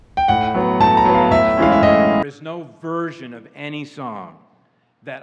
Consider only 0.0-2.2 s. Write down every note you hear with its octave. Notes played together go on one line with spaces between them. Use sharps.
G5
A2 F#5
F#3 B3
A2 A5
A#5
F#3 B3
F5
A2 E5
E3 G#3 C#4 F5
E5
A2 D#5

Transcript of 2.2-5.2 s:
is no version of any song that